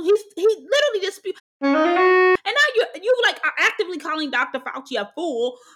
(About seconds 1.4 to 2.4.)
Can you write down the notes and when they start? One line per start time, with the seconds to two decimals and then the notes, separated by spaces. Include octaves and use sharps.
1.63 C#4
1.74 D#4
1.85 F4
1.97 F#4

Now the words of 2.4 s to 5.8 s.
And now you you like are actively calling Dr. Fauci a fool